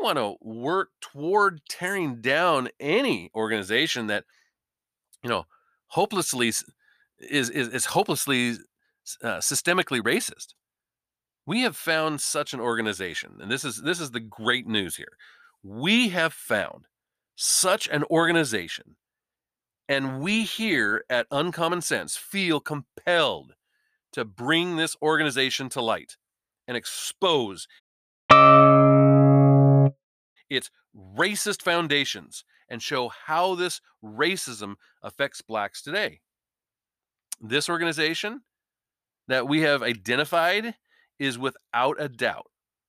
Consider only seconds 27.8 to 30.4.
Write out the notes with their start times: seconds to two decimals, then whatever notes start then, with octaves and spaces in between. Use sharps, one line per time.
28.31 C#3 D#5 D6 E6